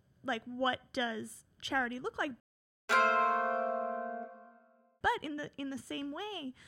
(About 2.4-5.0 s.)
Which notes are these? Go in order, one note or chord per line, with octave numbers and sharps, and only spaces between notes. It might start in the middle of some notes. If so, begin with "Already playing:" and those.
A3 A#3 C5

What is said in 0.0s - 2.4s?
like what does charity look like?